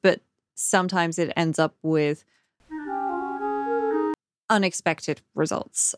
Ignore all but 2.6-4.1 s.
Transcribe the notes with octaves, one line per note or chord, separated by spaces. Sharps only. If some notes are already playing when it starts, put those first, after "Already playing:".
D#4
D4
C#4 G4
F4
F#4
G4
C#4 G#4
A#4
A4
D#4 G#4